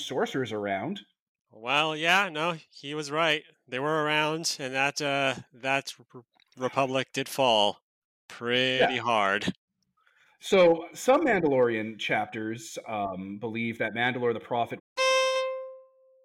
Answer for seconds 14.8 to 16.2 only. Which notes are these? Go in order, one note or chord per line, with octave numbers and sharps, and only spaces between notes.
C5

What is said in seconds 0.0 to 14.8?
sorcerers around. Well, yeah, no, he was right. They were around, and that uh, that republic did fall pretty yeah. hard. So, some Mandalorian chapters um, believe that Mandalore the Prophet